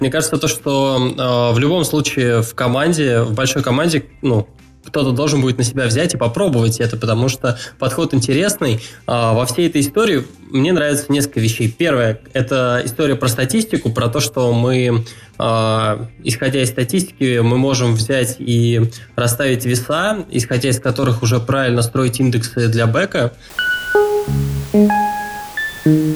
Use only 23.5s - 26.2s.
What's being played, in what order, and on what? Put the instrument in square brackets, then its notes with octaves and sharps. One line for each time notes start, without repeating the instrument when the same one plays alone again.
[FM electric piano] F#6
G#4
C#2
G#3
G#5
A6
D#3